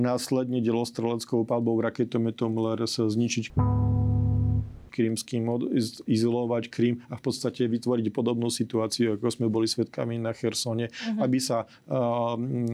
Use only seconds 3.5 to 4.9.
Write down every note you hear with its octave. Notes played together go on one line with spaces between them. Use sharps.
D2 G#2 B3